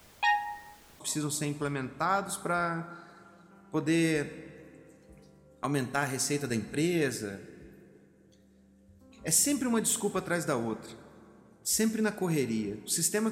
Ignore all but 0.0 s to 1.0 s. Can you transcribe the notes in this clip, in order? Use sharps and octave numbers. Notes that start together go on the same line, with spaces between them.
G#5 A#5 A#6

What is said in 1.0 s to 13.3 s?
precisam ser implementados para poder aumentar a receita da empresa. É sempre uma desculpa atrás da outra, sempre na correria. O sistema